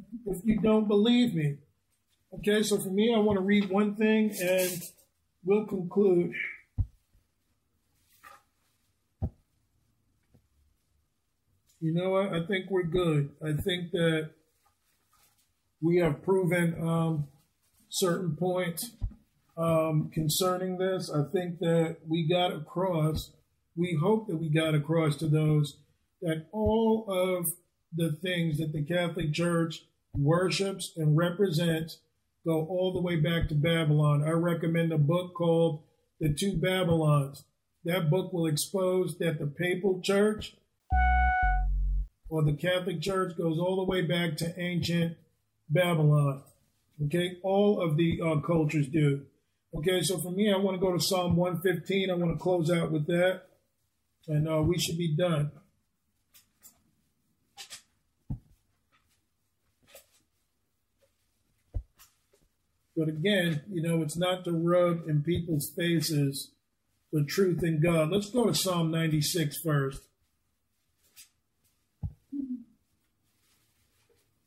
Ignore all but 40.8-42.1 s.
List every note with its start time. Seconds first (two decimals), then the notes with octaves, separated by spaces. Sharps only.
40.92 B1 F#5
41.43 F#1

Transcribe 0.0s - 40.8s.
if you don't believe me. Okay. So for me, I want to read one thing and we'll conclude. You know what? I think we're good. I think that we have proven um, certain points um, concerning this. I think that we got across, we hope that we got across to those that all of the things that the Catholic Church worships and represents go all the way back to Babylon. I recommend a book called The Two Babylons. That book will expose that the papal church